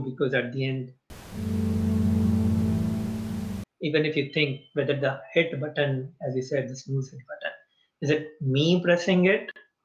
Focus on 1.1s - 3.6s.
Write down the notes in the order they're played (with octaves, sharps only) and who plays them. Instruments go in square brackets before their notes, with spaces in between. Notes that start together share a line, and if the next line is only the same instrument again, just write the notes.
[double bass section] F#2 A2 E3 G3 A3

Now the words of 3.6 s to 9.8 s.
even if you think whether the hit button as you said the snooze hit button is it me pressing it?